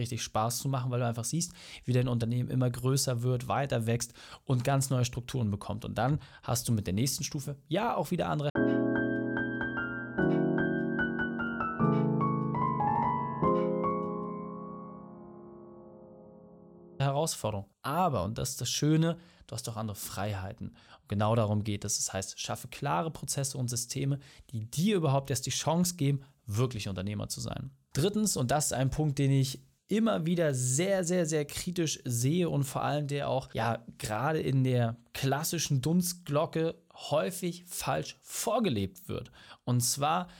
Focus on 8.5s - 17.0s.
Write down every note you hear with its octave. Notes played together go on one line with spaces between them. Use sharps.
B2 G#3 C#4 E4 G6
G6
G6
G6
F6
D#3 F#3 A#3 C#4 E4 F#6
G6
F#6
F#6
F6
E6
C#3 E3 A3 D6
C#6
B5
C6
G#5
A5
A#5
B5
F3 G#3 C4 C6
C#6